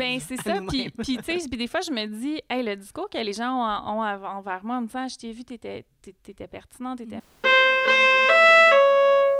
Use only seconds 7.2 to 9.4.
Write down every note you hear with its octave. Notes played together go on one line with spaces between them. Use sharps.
C5
C5
E5
C#5